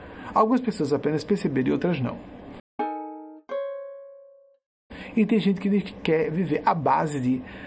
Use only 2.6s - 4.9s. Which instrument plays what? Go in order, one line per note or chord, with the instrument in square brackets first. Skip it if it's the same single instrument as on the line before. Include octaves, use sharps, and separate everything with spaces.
[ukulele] D#4 A4 A#4 G#5
C5 C#5